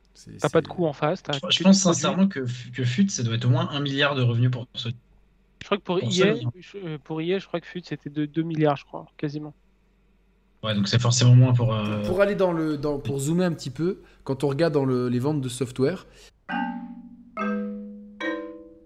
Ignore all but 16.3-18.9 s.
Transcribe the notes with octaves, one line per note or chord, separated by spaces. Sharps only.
F#3 A#3 B3 C#4 A5
G#3 G4 B4
D#4 E4 B4 C5 D5